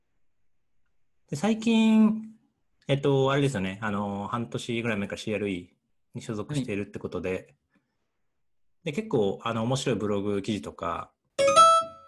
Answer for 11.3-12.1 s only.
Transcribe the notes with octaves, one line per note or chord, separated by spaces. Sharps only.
C#5
D#6
E5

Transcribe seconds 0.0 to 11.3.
で最近、えっと、あれですよね、あの、半年ぐらい前から CRE に所属しているってことで、で、結構、あの、面白いブログ記事とか、